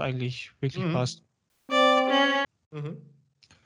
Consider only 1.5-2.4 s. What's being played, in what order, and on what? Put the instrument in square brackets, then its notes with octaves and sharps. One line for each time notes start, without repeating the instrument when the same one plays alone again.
[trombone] C4 [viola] D5
[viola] C#4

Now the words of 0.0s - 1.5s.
eigentlich wirklich mhm. passt.